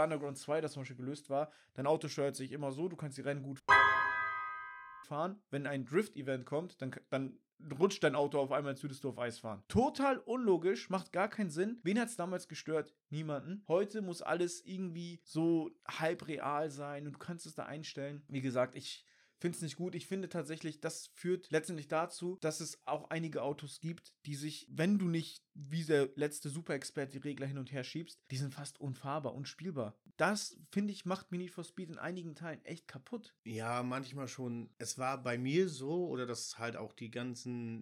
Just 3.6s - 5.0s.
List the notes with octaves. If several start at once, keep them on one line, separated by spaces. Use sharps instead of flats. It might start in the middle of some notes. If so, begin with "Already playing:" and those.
B5 C6 D#6 G6 G#6 B6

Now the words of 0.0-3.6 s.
Underground 2, das zum Beispiel gelöst war, dein Auto steuert sich immer so, du kannst die Rennen gut